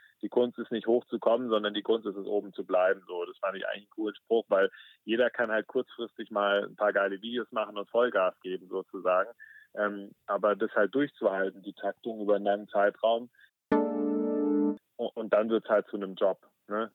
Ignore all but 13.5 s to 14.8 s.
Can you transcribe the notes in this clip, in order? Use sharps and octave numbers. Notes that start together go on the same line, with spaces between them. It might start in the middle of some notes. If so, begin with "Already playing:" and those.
G#3 A#3 D4 A4